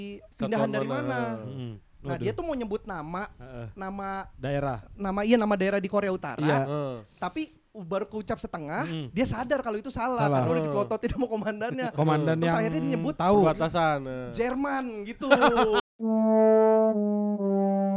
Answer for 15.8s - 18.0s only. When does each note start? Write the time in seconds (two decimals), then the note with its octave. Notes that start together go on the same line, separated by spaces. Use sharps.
16.02 A3
16.93 G#3
17.38 G3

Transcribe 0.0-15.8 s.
pindahan dari mana? mana? Hmm. Nah Waduh. dia tuh mau nyebut nama Heeh. nama daerah. nama iya nama daerah di Korea Utara. Iya. Eh. Tapi baru keucap setengah, Mm. dia sadar kalau itu salah, Salah. karena udah dipelototin sama komandannya. Komandan Terus yang akhirnya dia nyebut tahu. Perbatasan. eh. Jerman gitu.